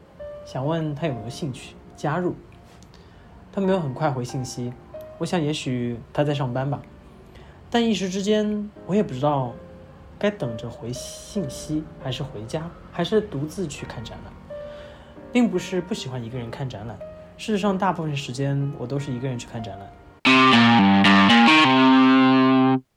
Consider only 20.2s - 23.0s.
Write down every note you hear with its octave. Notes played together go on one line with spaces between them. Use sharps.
C3
A#2
G2
G2
A#2
D#3
C3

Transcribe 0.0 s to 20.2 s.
想问他有没有兴趣加入。他没有很快回信息，我想也许他在上班吧，但一时之间我也不知道。该等着回信息，还是回家，还是独自去看展览？并不是不喜欢一个人看展览，事实上，大部分时间我都是一个人去看展览，